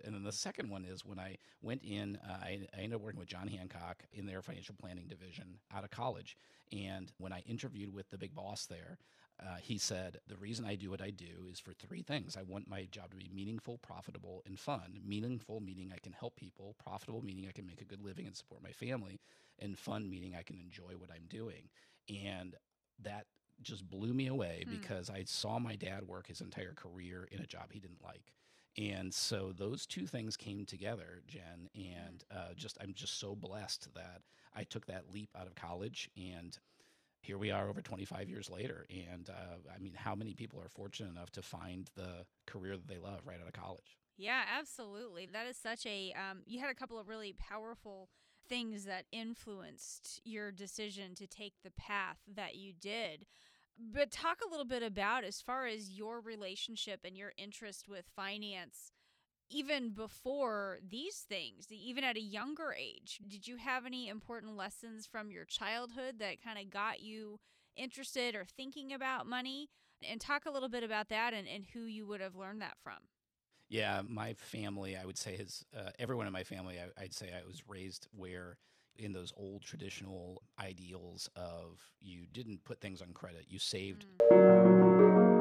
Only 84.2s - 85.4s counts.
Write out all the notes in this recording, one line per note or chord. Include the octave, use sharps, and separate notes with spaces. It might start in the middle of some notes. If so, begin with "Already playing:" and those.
Already playing: A#4 D5
F#3
A#2
F#3
F#3
D#4 G#4
A#3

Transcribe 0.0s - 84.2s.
And then the second one is when I went in, uh, I, I ended up working with John Hancock in their financial planning division out of college. And when I interviewed with the big boss there, uh, he said, The reason I do what I do is for three things. I want my job to be meaningful, profitable, and fun. Meaningful, meaning I can help people. Profitable, meaning I can make a good living and support my family. And fun, meaning I can enjoy what I'm doing. And that just blew me away because I saw my dad work his entire career in a job he didn't like. And so those two things came together, Jen, and uh, just I'm just so blessed that I took that leap out of college and here we are over 25 years later. And uh, I mean, how many people are fortunate enough to find the career that they love right out of college? Yeah, absolutely. That is such a. Um, you had a couple of really powerful things that influenced your decision to take the path that you did. But talk a little bit about as far as your relationship and your interest with finance, even before these things, even at a younger age. Did you have any important lessons from your childhood that kind of got you interested or thinking about money? And talk a little bit about that and, and who you would have learned that from. Yeah, my family, I would say, has uh, everyone in my family, I, I'd say I was raised where in those old traditional ideals of you didn't put things on credit, you saved mm.